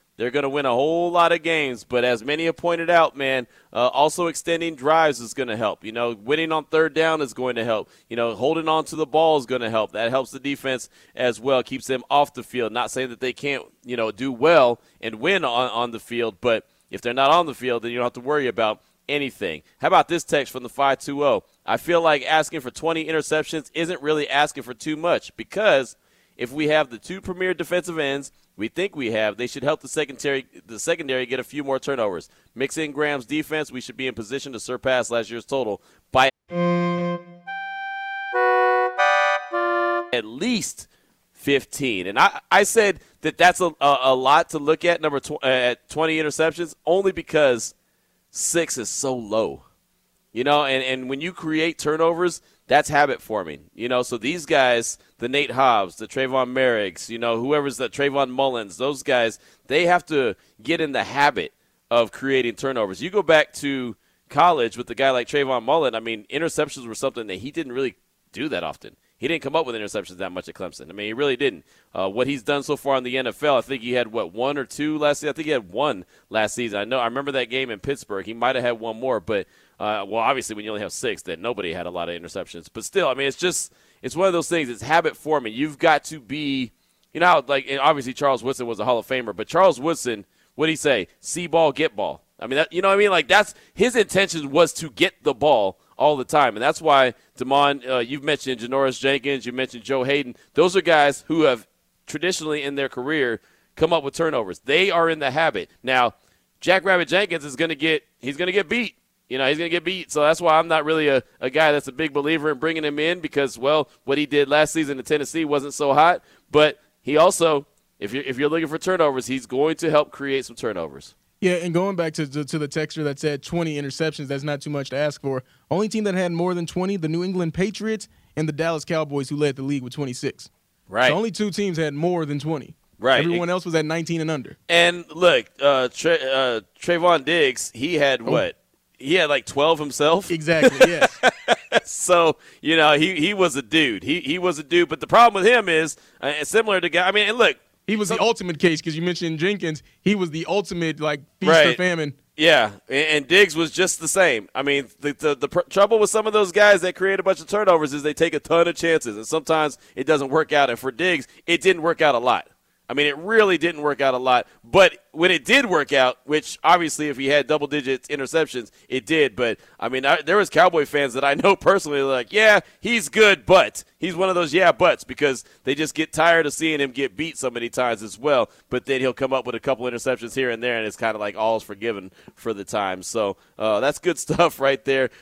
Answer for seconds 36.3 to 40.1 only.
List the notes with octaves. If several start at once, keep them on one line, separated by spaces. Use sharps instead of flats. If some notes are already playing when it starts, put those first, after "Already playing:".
F3 C5
G5
F#4 B4
D5 F#5 G5 B5 D#6
F4 D5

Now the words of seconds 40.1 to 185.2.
at least 15. And I, I said that that's a, a, a lot to look at number tw- uh, at 20 interceptions only because six is so low. You know, and, and when you create turnovers, that's habit forming. You know, so these guys, the Nate Hobbs, the Trayvon Moehrigs, you know, whoever's the Trayvon Mullens, those guys, they have to get in the habit of creating turnovers. You go back to college with a guy like Trayvon Mullen, I mean, interceptions were something that he didn't really do that often. He didn't come up with interceptions that much at Clemson. I mean, he really didn't. Uh, what he's done so far in the NFL, I think he had what one or two last season. I think he had one last season. I know. I remember that game in Pittsburgh. He might have had one more, but uh, well, obviously when you only have six, then nobody had a lot of interceptions. But still, I mean, it's just it's one of those things. It's habit forming. You've got to be, you know, like obviously Charles Woodson was a Hall of Famer, but Charles Woodson, what did he say? See ball, get ball. I mean, that, you know what I mean? Like that's his intention was to get the ball all the time, and that's why Demond. Uh, you've mentioned Janoris Jenkins, you mentioned Joe Haden. Those are guys who have traditionally in their career come up with turnovers. They are in the habit now. Jack Rabbit Jenkins is going to get he's going to get beat. You know, he's going to get beat. So that's why I'm not really a, a guy that's a big believer in bringing him in because, well, what he did last season in Tennessee wasn't so hot. But he also, if you're, if you're looking for turnovers, he's going to help create some turnovers. Yeah, and going back to, to, to the texture that said 20 interceptions, that's not too much to ask for. Only team that had more than 20, the New England Patriots and the Dallas Cowboys, who led the league with 26. Right. So only two teams had more than 20. Right. Everyone else was at 19 and under. And look, uh, Tra- uh, Trevon Diggs, he had Oh. what? He had like 12 himself. Exactly, yes. so, you know, he, he was a dude. He, he was a dude. But the problem with him is, uh, similar to guy, I mean, and look, He was the ultimate case because you mentioned Jenkins. He was the ultimate, like, feast Right. or famine. Yeah, and, and Diggs was just the same. I mean, the, the the pr- trouble with some of those guys that create a bunch of turnovers is they take a ton of chances, and sometimes it doesn't work out. And for Diggs, it didn't work out a lot. I mean, it really didn't work out a lot. But when it did work out, which obviously if he had double digit interceptions, it did. But I mean, I, there was Cowboy fans that I know personally like, yeah, he's good, but he's one of those yeah buts because they just get tired of seeing him get beat so many times as well. But then he'll come up with a couple interceptions here and there, and it's kind of like all's forgiven for the time. So uh, that's good stuff right there.